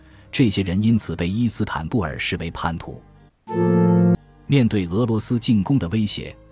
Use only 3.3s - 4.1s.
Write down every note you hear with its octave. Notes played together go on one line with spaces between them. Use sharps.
A2 F3 A#3 A4